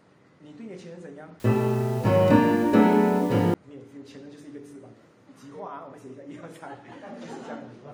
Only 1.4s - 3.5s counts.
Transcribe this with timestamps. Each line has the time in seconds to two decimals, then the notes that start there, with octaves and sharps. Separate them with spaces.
1.44 B2 A3 G4
2.04 G#2 D#3 F#3
2.30 A#3 D4 F4
2.73 F#3 A3 B3 D4 G#4
3.30 G#2 D3 F3 A#3 B3